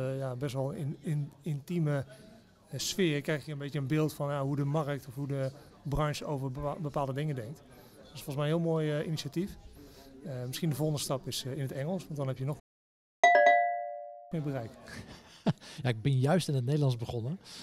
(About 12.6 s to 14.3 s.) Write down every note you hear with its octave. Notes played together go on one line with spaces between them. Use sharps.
F5
D5
F5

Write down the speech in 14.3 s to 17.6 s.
meer bereik. Ja, ik ben juist in het Nederlands begonnen.